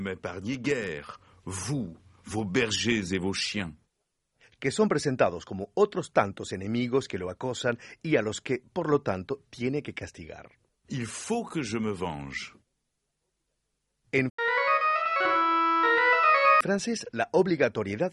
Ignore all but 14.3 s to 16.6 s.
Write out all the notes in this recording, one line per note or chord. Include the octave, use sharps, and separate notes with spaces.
A#4
B4
C#5
D#5
D#5
E5
E5
F#4 C#5
E4
A#4
B4
E5
D#5
C#5
D#5